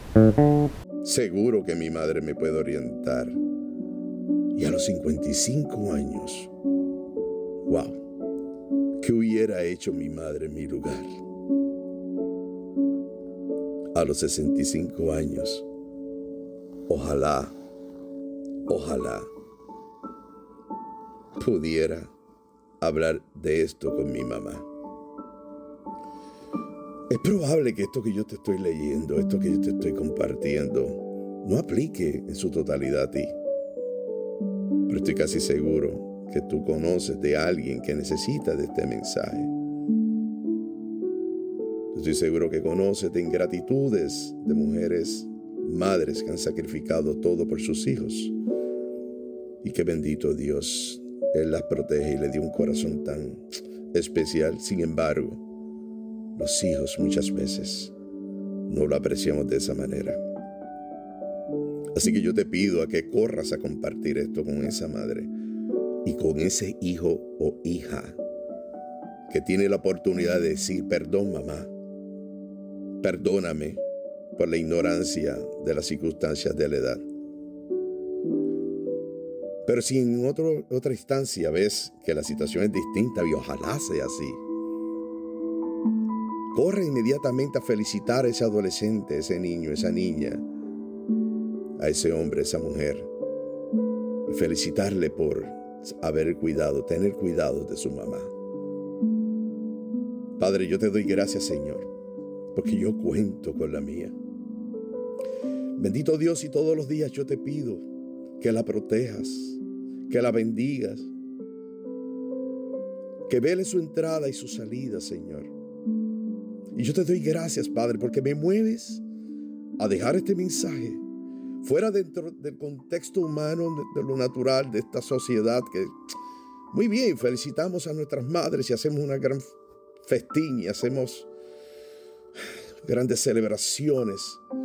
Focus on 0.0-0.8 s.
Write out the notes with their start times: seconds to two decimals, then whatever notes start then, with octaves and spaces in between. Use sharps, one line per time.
0.16 A2
0.38 D3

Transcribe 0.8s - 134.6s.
seguro que mi madre me puede orientar. Y a los 55 años, wow, ¿qué hubiera hecho mi madre en mi lugar? A los 65 años, ojalá, ojalá pudiera hablar de esto con mi mamá. Es probable que esto que yo te estoy leyendo, esto que yo te estoy compartiendo, no aplique en su totalidad a ti. Pero estoy casi seguro que tú conoces de alguien que necesita de este mensaje. Estoy seguro que conoces de ingratitudes de mujeres, madres que han sacrificado todo por sus hijos. Y que bendito Dios él las protege y le dio un corazón tan especial. Sin embargo, los hijos muchas veces no lo apreciamos de esa manera. Así que yo te pido a que corras a compartir esto con esa madre y con ese hijo o hija que tiene la oportunidad de decir, perdón mamá, perdóname por la ignorancia de las circunstancias de la edad. Pero si en otra instancia ves que la situación es distinta y ojalá sea así, corre inmediatamente a felicitar a ese adolescente, ese niño, esa niña, a ese hombre, esa mujer, y felicitarle por haber cuidado, tener cuidado de su mamá. Padre, yo te doy gracias, Señor, porque yo cuento con la mía. Bendito Dios y todos los días yo te pido que la protejas, que la bendigas, que vele su entrada y su salida, Señor. Y yo te doy gracias, Padre, porque me mueves a dejar este mensaje fuera dentro del contexto humano, de, lo natural de esta sociedad que, muy bien, felicitamos a nuestras madres y hacemos una gran festín y hacemos grandes celebraciones